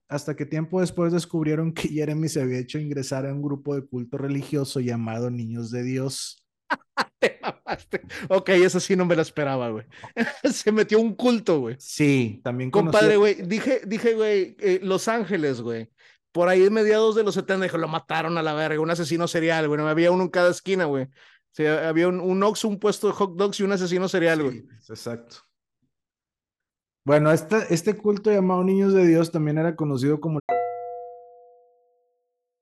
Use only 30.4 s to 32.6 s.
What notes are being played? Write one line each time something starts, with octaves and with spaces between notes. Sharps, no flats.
B4 F5